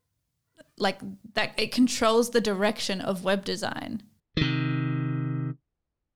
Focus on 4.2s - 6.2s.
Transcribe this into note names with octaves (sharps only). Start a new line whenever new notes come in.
C3 D#3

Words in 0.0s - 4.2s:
like that it controls the direction of web design,